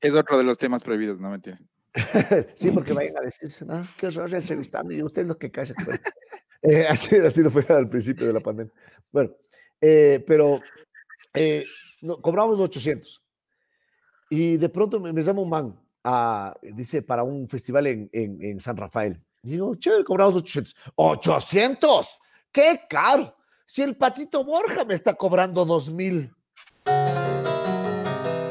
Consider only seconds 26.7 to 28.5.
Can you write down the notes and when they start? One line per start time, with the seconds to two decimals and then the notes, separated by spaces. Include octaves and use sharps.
26.86 C#3 F#4
27.06 F3
27.16 F4
27.25 D#2
27.45 D#3 E4
27.65 F#3
27.84 G#2
28.05 C3 D#4
28.25 E3